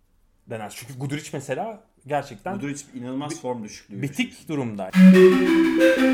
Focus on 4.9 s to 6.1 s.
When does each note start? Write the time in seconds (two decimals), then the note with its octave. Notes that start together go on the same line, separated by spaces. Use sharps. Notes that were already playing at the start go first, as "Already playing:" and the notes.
4.94 F#3
5.14 F#4
5.31 C4
5.46 E4
5.64 E4
5.79 C5
5.98 C4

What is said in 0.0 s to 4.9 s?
denersin. Çünkü Guduric mesela gerçekten Mudric inanılmaz form düşüklüğü. bitik durumda.